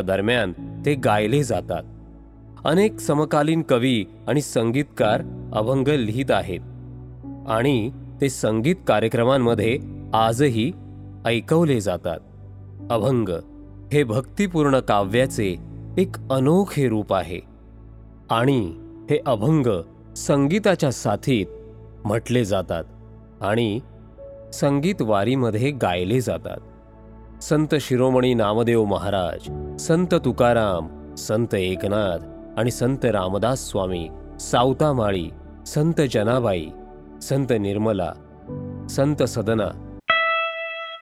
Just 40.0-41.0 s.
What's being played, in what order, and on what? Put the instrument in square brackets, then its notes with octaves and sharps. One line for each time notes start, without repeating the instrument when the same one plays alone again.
[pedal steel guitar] E5